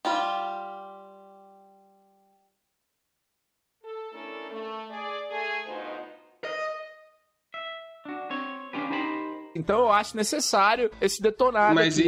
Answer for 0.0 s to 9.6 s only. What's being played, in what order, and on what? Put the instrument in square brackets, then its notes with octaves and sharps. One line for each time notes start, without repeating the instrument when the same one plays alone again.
[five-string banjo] G3 F4 G4
[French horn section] A4
A3 C#4 D4 E4 A4 A#4
A3
G#4 D5
A3 G#4
D2 B2 D#4 F4 C5
[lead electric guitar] D#5
[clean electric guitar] E5
D4 F#4
C4 C#5
C#4 D4 F4 G4 B4
D#4 G4 A#4 C5 G#5 B5